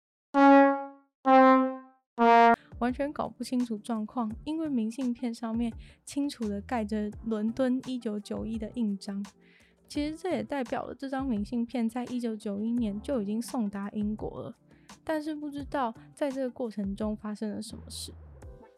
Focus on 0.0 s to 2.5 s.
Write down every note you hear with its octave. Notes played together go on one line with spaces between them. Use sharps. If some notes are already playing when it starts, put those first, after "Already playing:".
C#4
C4
A#3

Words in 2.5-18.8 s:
完全搞不清楚状况，因为明信片上面清楚的盖着伦敦一九九一的印章。其实这也代表了这张明信片在一九九一年就已经送达英国了，但是不知道在这个过程中发生了什么事，